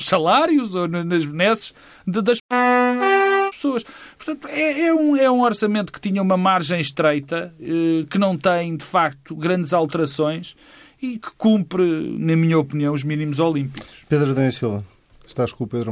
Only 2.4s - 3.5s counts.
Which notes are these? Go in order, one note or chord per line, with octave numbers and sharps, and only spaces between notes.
B3
G4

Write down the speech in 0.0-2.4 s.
salários ou nas benesses de, das